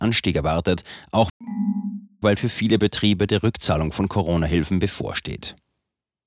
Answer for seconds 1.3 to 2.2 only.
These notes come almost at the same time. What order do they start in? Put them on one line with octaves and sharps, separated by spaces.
A#3 B3 G#3 G3